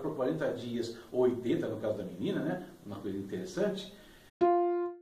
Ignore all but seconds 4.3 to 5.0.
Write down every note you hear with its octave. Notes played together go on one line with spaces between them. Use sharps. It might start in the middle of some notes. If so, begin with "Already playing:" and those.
F4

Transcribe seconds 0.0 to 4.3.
por 40 dias, ou 80 no caso da menina, né, uma coisa interessante,